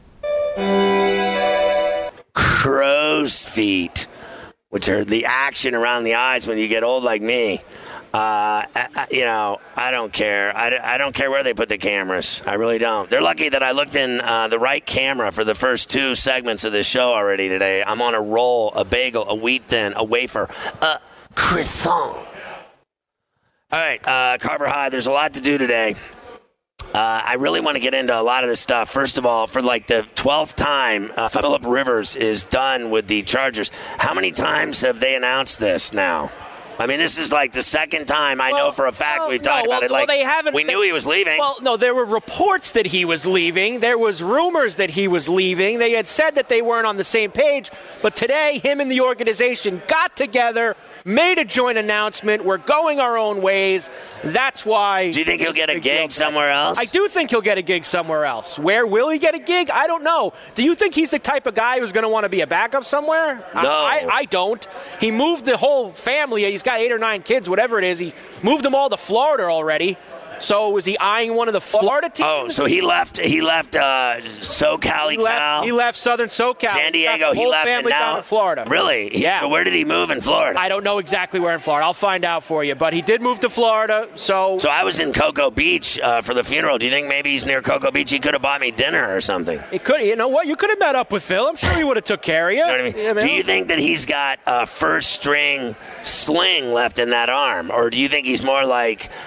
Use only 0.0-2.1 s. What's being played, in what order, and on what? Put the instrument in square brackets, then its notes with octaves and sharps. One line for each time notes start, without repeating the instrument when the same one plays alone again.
[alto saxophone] D5
[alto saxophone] G3 [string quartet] E4 B4 F#5
[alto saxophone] D5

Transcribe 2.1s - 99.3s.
crow's feet which are the action around the eyes when you get old like me. Uh, I, you know, I don't care. I, I don't care where they put the cameras. I really don't. They're lucky that I looked in uh, the right camera for the first two segments of this show already today. I'm on a roll, a bagel, a wheat thin, a wafer, a croissant. All right, uh, Carver High, there's a lot to do today. Uh, I really want to get into a lot of this stuff. First of all, for like the 12th time, uh, Philip Rivers is done with the Chargers. How many times have they announced this now? I mean, this is like the second time I well, know for a fact well, we've talked no, about well, it. Like they haven't. We knew he was leaving. Well, no, there were reports that he was leaving. There was rumors that he was leaving. They had said that they weren't on the same page. But today, him and the organization got together, made a joint announcement. We're going our own ways. That's why. Do you think he'll get a gig somewhere else? I do think he'll get a gig somewhere else. Where will he get a gig? I don't know. Do you think he's the type of guy who's going to want to be a backup somewhere? No, I, I, I don't. He moved the whole family. He's got eight or nine kids kids, whatever it is. He moved them all to Florida already. So was he eyeing one of the Florida teams? Oh, so he left. He left uh, SoCal. He left, he left Southern SoCal. San Diego. He left. Family now, down in Florida. Really? Yeah. So where did he move in Florida? I don't know exactly where in Florida. I'll find out for you. But he did move to Florida. So. So I was in Cocoa Beach uh, for the funeral. Do you think maybe he's near Cocoa Beach? He could have bought me dinner or something. He could. You know what? You could have met up with Phil. I'm sure he would have took care of you. you know I mean? yeah, do you think that he's got a first string sling left in that arm, or do you think he's more like